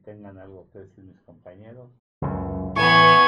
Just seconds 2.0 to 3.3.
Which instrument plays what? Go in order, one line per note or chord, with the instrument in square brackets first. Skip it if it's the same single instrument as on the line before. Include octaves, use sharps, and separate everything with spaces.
[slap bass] C#2 F#2
[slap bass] A2 E3 [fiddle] B3 G#5 [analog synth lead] C#6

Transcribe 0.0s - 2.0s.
tengan algo que decir mis compañeros,